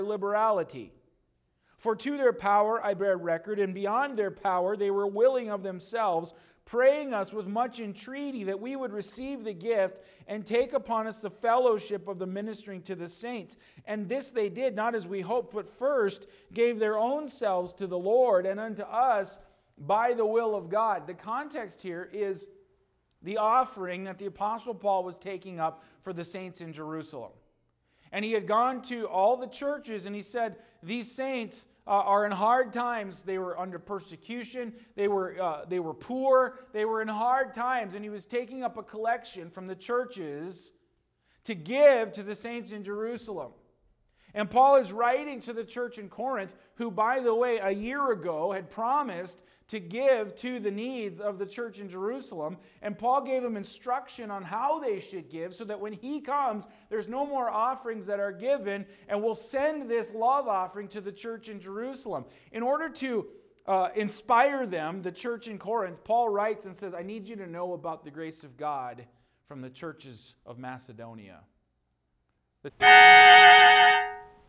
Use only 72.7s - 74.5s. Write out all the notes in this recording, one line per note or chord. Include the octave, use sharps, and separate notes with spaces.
G#4 F#5 A5 A#5 F#6 G6